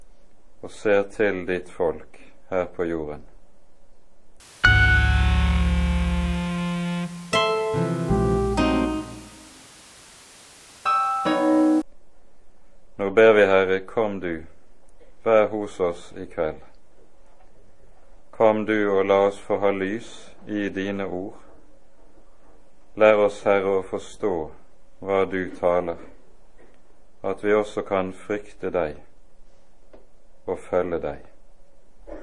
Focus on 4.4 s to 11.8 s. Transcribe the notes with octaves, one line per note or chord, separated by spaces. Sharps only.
G#1 C#2 F3 F#5 F#6
A4 E5 C6
C3 E3 F3
A#1 G#3 G4
F#3 A3 C4 D#4 D#5
G5 C#6 D#6 E6
B3 D#4 C#5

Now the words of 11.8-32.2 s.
Nå ber vi, Herre, kom du, vær hos oss i kveld. Kom du og la oss få ha lys i dine ord. Lær oss, Herre, å forstå hva du taler, at vi også kan frykte deg og følge deg.